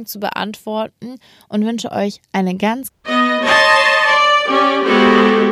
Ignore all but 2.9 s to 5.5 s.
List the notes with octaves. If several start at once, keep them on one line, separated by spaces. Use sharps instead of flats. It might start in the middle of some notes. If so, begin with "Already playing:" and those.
B3 D#5
C#5 D#5 A5 C6
D5
C#4 G4 D5
G#3 B3 F#4 G4 A4 C5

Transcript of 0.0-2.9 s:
zu beantworten und wünsche euch eine ganz,